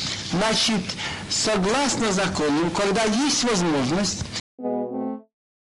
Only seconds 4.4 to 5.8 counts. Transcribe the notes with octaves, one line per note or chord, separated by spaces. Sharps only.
B2 G#3 B3
A3 C4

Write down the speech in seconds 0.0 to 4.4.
Значит, согласно закону, когда есть возможность,